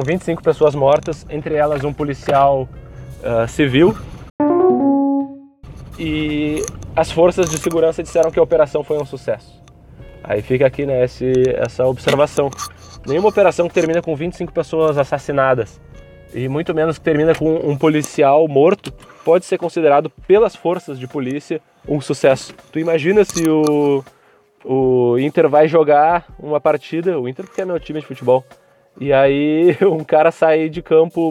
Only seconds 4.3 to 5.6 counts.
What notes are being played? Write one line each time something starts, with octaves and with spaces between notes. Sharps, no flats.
D4
F4
F#4
B3
C#4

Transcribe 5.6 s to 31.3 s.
e as forças de segurança disseram que a operação foi um sucesso. Aí fica aqui né, esse, essa observação. Nenhuma operação que termina com 25 pessoas assassinadas e muito menos que termina com um policial morto pode ser considerado pelas forças de polícia um sucesso. Tu imagina se o, o Inter vai jogar uma partida, o Inter porque é meu time de futebol, e aí um cara sai de campo